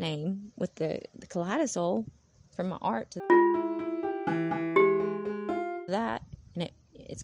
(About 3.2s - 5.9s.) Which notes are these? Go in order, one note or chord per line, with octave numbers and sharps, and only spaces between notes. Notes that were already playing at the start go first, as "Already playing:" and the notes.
Already playing: G4
G#3 F4
E4
E4
G4
E3
E3
G#3 G4
G#3
G#3
F4